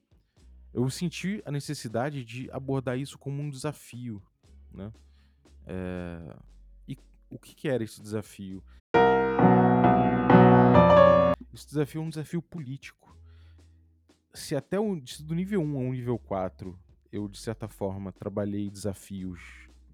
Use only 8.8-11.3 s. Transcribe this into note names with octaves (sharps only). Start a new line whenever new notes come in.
C2 A#4
B2 F#3
C2
B2 F#3
F2 D5
D5
C#5